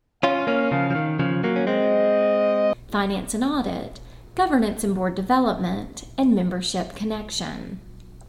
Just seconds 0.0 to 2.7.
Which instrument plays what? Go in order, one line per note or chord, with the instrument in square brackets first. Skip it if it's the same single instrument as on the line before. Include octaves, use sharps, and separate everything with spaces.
[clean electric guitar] C#4 F4 [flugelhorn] F5
[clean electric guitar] A#3 C#4
C#3 F3
F3
D#3
C#3 F3
F#3 A#3
C#4
[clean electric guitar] G#3 C4 [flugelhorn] D#5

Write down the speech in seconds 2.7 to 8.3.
finance and audit, governance and board development, and membership connection.